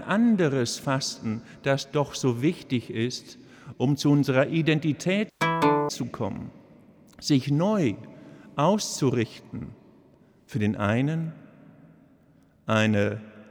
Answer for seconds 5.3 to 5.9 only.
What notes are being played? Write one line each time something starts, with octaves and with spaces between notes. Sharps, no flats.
E3 E4
D3 D4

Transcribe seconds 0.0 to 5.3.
anderes Fasten, das doch so wichtig ist, um zu unserer Identität